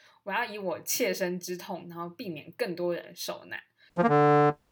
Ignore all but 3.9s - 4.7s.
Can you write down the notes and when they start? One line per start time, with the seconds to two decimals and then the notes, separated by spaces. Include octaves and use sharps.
3.98 F3
4.03 A#3
4.09 D3